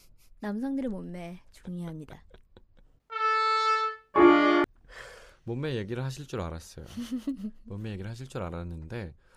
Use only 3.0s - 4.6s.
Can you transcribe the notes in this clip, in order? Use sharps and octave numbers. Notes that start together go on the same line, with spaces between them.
A4
G#3 D4 F4 G#4 D5 C#6